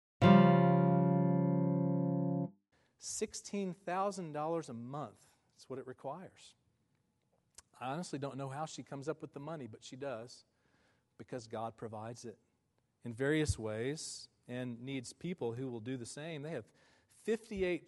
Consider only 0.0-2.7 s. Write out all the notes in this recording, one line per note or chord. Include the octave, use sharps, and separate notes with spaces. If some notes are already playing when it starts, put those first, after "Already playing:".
C#3 F3 G3